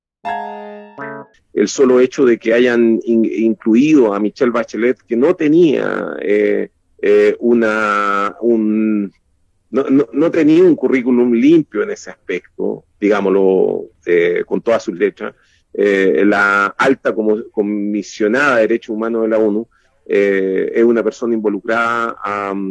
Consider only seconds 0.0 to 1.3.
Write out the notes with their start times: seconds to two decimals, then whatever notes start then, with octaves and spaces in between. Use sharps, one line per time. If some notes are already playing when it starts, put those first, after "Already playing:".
0.25 G#3 F5 F#5 A5 A#5 G#6
0.98 C#3 A3